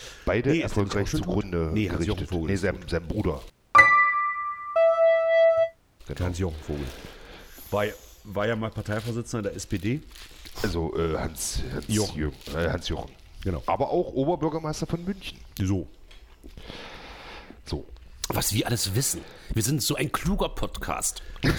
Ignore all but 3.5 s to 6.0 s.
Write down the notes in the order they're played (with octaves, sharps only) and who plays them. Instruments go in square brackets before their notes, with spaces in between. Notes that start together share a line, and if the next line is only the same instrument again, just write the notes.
[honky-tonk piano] D6 B6
[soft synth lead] E5